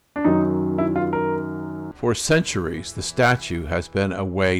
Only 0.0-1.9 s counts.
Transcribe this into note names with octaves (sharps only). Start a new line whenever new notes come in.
D4
F#2 D#3 F#3 D#4
E4
F4
A#4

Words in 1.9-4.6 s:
For centuries, the statue has been a way